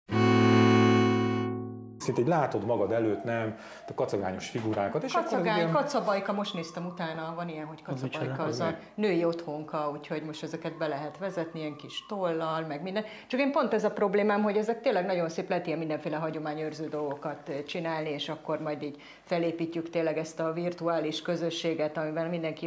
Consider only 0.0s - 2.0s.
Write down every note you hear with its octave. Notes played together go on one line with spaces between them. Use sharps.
A2 C4 F#4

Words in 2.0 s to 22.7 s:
szinte így látod magad előtt, nem, a kacagányos figurákat. És akkor Kacagány, ilyen- kacabajka, most néztem utána, van ilyen, hogy kacabajka, az Az a női otthonka, úgyhogy most ezeket be lehet vezetni, ilyen kis tollal, meg minden. Csak én pont ez a problémám, hogy ezek tényleg nagyon szép, lehet ilyen mindenféle hagyományőrző dolgokat eh, csinálni, és akkor majd így felépítjük tényleg ezt a virtuális közösséget, amiben mindenki